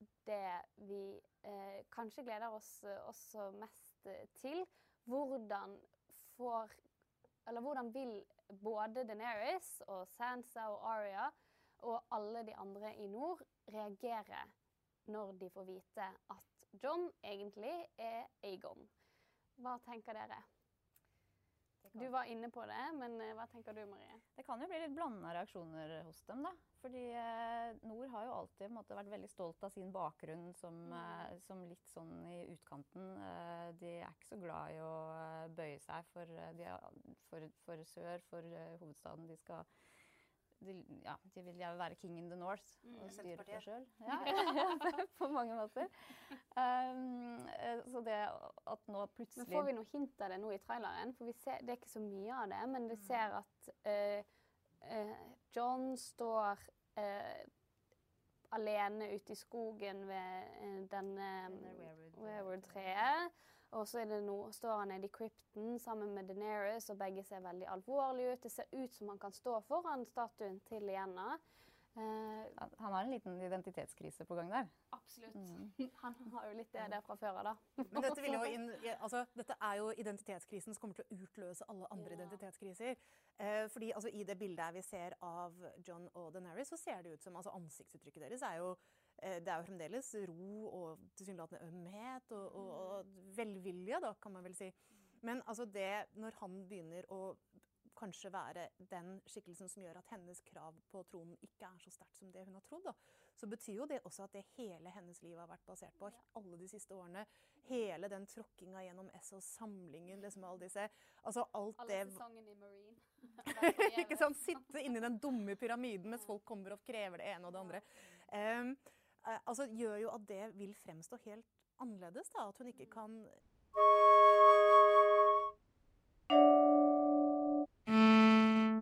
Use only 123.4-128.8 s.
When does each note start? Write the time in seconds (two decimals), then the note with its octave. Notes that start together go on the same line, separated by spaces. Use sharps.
123.75 G#4 D#5 C#6
126.30 D4 C#5 D5 E5 F#5
127.90 A3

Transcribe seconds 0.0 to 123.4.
det vi eh, kanskje gleder oss eh, også mest eh, til. Hvordan får Eller hvordan vil både Deneris og Sansa og Aria og alle de andre i nord reagere når de får vite at John egentlig er Aegon? Hva tenker dere? Du var inne på det, men eh, hva tenker du, Marie? Det kan jo bli litt blanda reaksjoner hos dem, da. Fordi eh, Nord har jo alltid måte, vært veldig stolt av sin bakgrunn som, mm. eh, som litt sånn i utkanten. De er ikke så glad i å bøye seg for, de er, for, for sør, for hovedstaden. De skal de, ja, de vil gjerne være king in the north mm, og styre for sjøl. Ja, på mange måter. Um, så det at nå plutselig Men Får vi noe hint av det nå i traileren? For ser, Det er ikke så mye av det, men vi mm. ser at uh, uh, John står uh, alene ute i skogen ved eh, denne Weirwood-treet. Og så står han nede i krypten sammen med Deneris, og begge ser veldig alvorlige ut. Det ser ut som han kan stå foran statuen til Lienna. Uh, han har en liten identitetskrise på gang der. Absolutt. Mm. Han har jo litt det der fra før av, da. Men dette, inn, altså, dette, er jo identitetskrisen som kommer til å utløse alle andre ja. identitetskriser. Eh, fordi altså, I det bildet vi ser av John og Deneris, så ser det ut som altså, Ansiktsuttrykket deres er jo eh, det er jo fremdeles ro og tilsynelatende ømhet og, og, og velvilje, da, kan man vel si. Men altså det, når han begynner å kanskje være den skikkelsen som gjør at hennes krav på tronen ikke er så sterkt som det hun har trodd, da, så betyr jo det også at det hele hennes liv har vært basert på, alle de siste årene, hele den tråkkinga gjennom SO-samlingen, liksom alle disse altså alt Alle det, sesongene i Marine. ikke sant? Sitte inni den dumme pyramiden mens folk kommer og krever det ene og det andre. Um, altså gjør jo at det vil fremstå helt annerledes. da, at hun ikke kan,